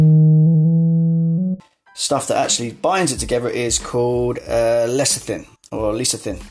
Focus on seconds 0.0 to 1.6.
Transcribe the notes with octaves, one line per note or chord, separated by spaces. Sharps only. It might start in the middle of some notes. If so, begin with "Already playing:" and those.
Already playing: D#3
E3
D#3
E3
F#3